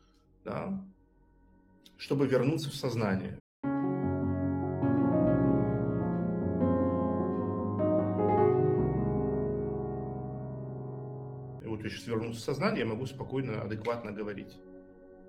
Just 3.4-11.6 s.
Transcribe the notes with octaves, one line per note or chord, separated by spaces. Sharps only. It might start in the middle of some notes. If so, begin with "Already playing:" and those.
C#3 C#4
F#3
F#2
F#2
C#3
F#3
A#2 C#4
F3 C#4
D#4
C2
C#4
G#3
A#2
F3
F3
G#3
F#2
F#2 C4
F3
G#3
F#3
G#2
G#2
F#3 D#4
F#3 F#4
G#2 G#4
G#4
C3 F#4
D#3
C2
G#3
C3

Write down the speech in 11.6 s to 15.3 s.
И вот я сейчас вернусь в сознание, я могу спокойно, адекватно говорить.